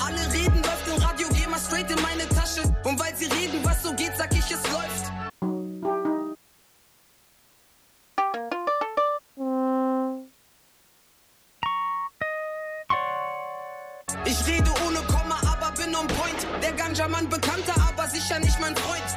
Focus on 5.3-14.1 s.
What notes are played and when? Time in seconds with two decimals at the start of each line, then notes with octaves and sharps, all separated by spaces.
5.42 F#3 D#4
5.83 E4 G4
6.05 D#4
8.18 G4
8.34 A#3
8.52 F4
8.67 D5
8.81 A4
8.97 D5
9.40 C4
11.63 A#5 C#6
12.21 D#5
12.90 C#5 D5 F#5 C6 C#6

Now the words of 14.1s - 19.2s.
Ich rede ohne Komma, aber bin on point. Der Ganja-Mann bekannter, aber sicher nicht mein Freund.